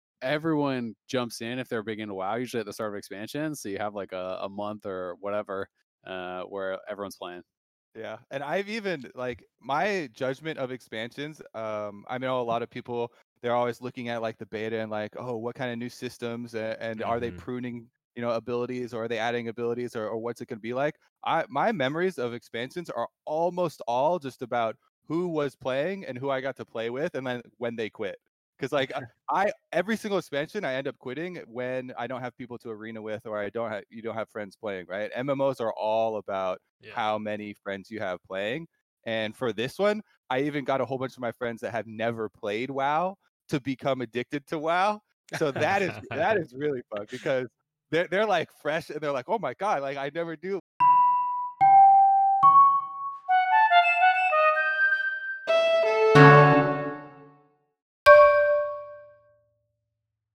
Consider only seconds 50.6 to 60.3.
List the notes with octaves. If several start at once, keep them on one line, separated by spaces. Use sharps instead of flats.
B5
G5
C#6
F#5
A5
F5
E7
F#5
E7
D#5
G6
G6
E5
A4
D3 C#4 F#4
D5 C#6 G6